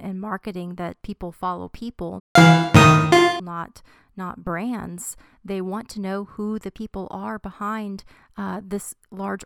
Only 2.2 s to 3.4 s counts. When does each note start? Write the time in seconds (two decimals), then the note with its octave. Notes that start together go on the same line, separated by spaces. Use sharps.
2.35 E3 F5
2.74 A2 D#3 D#6
3.12 F4